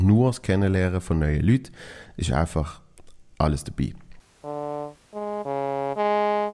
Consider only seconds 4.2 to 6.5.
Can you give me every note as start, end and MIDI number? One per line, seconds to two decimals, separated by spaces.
4.44 4.87 50
5.13 5.43 56
5.45 5.94 49
5.96 6.48 56